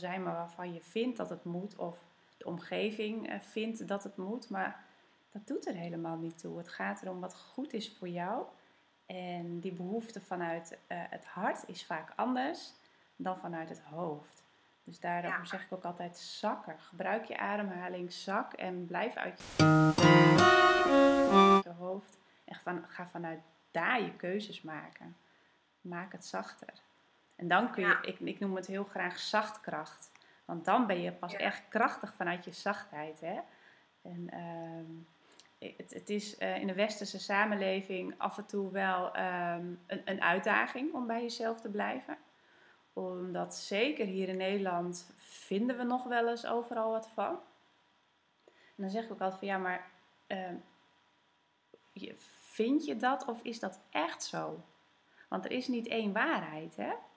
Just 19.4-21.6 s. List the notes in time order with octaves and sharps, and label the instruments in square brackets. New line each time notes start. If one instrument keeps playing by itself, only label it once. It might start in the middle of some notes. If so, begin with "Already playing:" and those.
[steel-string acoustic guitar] D#3
[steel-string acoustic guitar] D#3 A#5 [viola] F3 B5
[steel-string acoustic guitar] F4 [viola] F#4 D#5
[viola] C#4
G3 D6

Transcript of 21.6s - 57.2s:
je hoofd. En van, ga vanuit daar je keuzes maken. Maak het zachter. En dan kun je, ik, ik noem het heel graag zachtkracht. Want dan ben je pas echt krachtig vanuit je zachtheid. Hè? En ehm, het, het, is uh, in de westerse samenleving af en toe wel ehm, een, een, uitdaging om bij jezelf te blijven. Omdat zeker hier in Nederland vinden we nog wel eens overal wat van. En dan zeg ik ook altijd van ja, maar uh, vind je dat of is dat echt zo? Want er is niet één waarheid, hè?